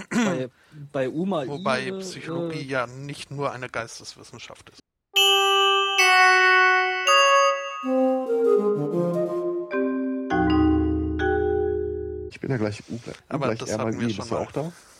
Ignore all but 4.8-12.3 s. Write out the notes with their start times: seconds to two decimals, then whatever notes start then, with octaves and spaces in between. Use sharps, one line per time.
5.16 G4 E7 F#7 G7
5.98 F#4 B6 C#7 E7
7.07 C#5 D#6 F7
7.84 C4
8.27 A#4
8.45 G#4
8.57 G#3
8.75 D3
8.91 F3
9.14 D#5
9.27 F4
9.71 C4 G4 D5
10.30 D#2 A2 F3 D#4 F#4 G5
10.47 G#2 D#4
11.19 F#4 G#4 G5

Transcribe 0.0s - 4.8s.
Bei, bei Uma Wobei I, Psychologie Äh, ja nicht nur eine Geisteswissenschaft ist.